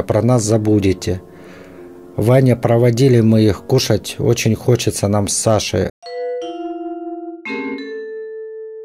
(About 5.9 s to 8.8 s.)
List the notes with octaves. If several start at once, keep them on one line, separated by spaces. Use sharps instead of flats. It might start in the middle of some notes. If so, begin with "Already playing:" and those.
B4 F5
E4 F4 F5
A3 C4 C#4 G4 G#4 A#4
A4